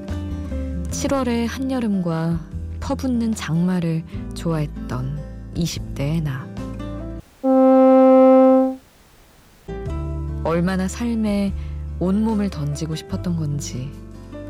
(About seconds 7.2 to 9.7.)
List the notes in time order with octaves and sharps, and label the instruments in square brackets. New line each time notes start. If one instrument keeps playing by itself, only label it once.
[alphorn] C4